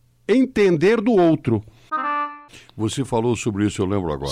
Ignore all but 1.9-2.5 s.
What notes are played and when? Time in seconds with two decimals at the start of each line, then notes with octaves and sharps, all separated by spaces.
1.92 D#4
1.97 C4
2.03 D4